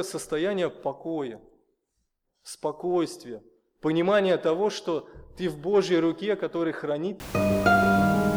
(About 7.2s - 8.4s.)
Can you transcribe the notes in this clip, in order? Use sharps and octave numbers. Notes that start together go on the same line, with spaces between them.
G2 D#5
G3
G3 F5
G3
D#3
G#3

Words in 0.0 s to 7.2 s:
состояние покоя– спокойствие, понимание того, что ты в Божьей руке, который хранит